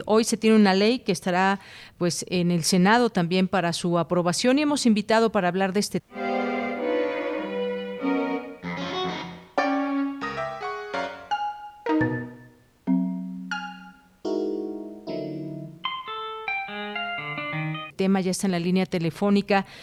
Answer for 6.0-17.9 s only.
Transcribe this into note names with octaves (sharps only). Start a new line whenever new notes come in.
G#3 B3 G4 C5 D5 F5
D4 D#4 F4 B4 C#5
G3 B4
F#3 B3 C#4 A#4 D#5
F2
C#4 F4
F4 F#4
F2 D#4
C#4 D5 G5
C#2 A#4 D#6 A#6
E5 G5 D6
G#4 F#5 C#6
F#2 C#5 D5 F5 A#5 F#6
G#5 F6
D#4 A#4
B2 A6
F#3 C4
G#5 F6
G#3 D#4 E4 F#4 A#4
D3 F3 F#3 A#3 D#4 E4
C6
A4
G5
G#3
F5
D3
D4
D#3
D#5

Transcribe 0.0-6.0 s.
Hoy se tiene una ley que estará pues en el Senado también para su aprobación y hemos invitado para hablar de este